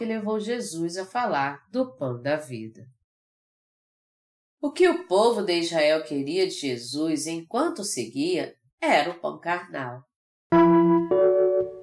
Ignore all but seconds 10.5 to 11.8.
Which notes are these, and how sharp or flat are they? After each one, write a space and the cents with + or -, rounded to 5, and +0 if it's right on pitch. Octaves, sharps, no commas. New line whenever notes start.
F3 +0 E4 +35 B5 +0
F#4 -5 A4 -10 D5 -40